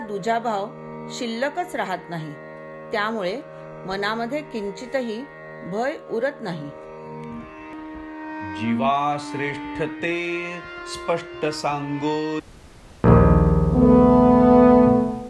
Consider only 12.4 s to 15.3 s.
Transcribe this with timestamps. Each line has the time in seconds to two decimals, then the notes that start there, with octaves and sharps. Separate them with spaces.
13.04 A#1 D#2
13.75 A3 B3